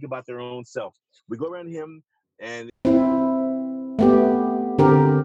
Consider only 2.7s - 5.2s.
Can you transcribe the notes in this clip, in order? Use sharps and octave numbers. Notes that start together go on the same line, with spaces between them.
C4 E4
A3 B3 G4
D3 C4 G4 A#4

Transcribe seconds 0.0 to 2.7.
about their own self. We go around him and